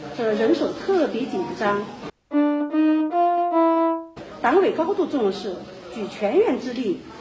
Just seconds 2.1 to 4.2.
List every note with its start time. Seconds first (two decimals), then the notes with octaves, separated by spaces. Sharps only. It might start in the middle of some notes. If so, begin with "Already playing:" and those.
2.32 D4
2.72 D#4
3.12 F4
3.53 E4